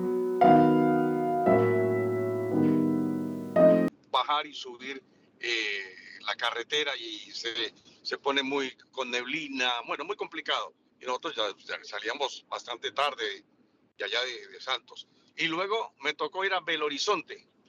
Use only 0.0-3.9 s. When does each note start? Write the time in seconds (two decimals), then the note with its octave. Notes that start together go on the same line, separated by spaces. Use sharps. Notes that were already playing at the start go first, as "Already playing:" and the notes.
Already playing: F#3 B3
0.41 D#3 F#3 B3 F5
1.46 A2 F#3 A#3 C#4 E4 E5
2.51 D#3 G3 B3
3.56 F3 A3 C4 D#4 D#5